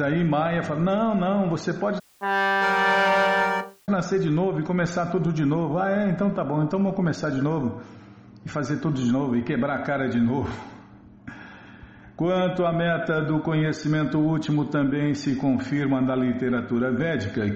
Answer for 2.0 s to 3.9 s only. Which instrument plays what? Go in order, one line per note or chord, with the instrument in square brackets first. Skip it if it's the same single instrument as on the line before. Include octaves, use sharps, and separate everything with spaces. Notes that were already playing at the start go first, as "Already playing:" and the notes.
[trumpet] G3
[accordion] F#3 A#4 D5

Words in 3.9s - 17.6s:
nascer de novo e começar tudo de novo. Ah, é, então tá bom, então vamos começar de novo e fazer tudo de novo e quebrar a cara de novo. Quanto à meta do conhecimento último, também se confirma na literatura védica